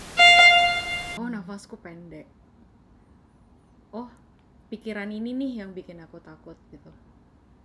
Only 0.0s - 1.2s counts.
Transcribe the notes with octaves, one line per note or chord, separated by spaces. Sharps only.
F5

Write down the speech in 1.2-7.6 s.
oh nafasku pendek oh pikiran ini nih yang bikin aku takut gitu